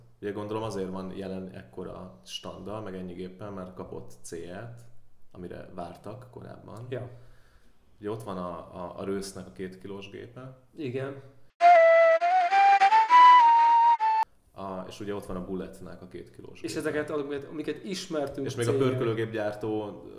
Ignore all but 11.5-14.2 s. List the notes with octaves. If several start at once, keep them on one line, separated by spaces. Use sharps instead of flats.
F5
E5
F5
F#5
F5
G5
G5
A5
B5
A#5
A5